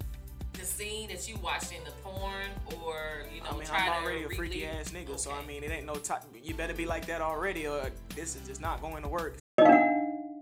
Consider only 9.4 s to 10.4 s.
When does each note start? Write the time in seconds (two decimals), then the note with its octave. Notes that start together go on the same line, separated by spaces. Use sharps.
9.58 D#5
9.62 D#4
9.65 F5
9.69 D4
9.72 F#5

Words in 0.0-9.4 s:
the scene that you watched in the porn, or you know, I mean, try I'm to already a freaky relive- ass nigga, so I mean, it ain't no top. You better be like that already, or this is just not going to work.